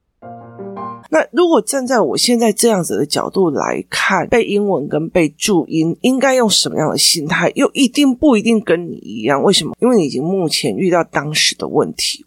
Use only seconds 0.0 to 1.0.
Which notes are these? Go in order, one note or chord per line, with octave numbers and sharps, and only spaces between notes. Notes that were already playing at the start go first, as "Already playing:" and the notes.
A#2 C5 F5
A#2
G3
A#2 G5 C6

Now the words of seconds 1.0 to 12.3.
那如果站在我现在这样子的角度来看，背英文跟背注音应该用什么样的心态，又一定不一定跟你一样。为什么？因为你已经目前遇到当时的问题。